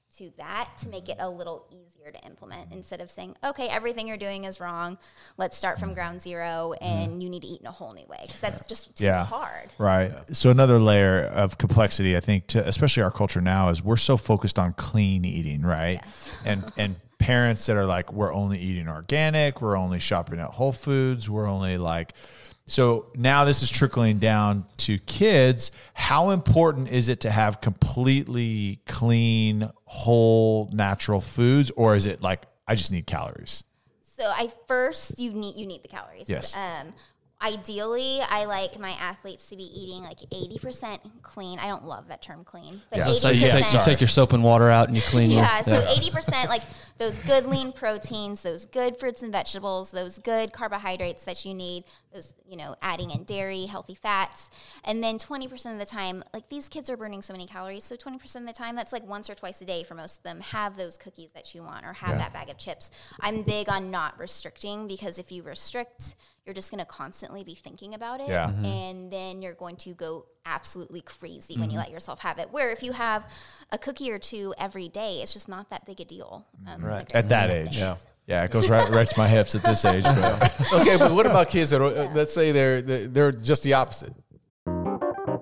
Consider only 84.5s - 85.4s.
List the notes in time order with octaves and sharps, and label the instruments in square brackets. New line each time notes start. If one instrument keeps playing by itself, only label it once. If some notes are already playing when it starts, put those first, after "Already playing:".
[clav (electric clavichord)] F2 D#4
G3 C4 D4 G#4 A4
D4 F4 F#4 C5 D5
G4 G5
C3 F#3 C4 D4 D#4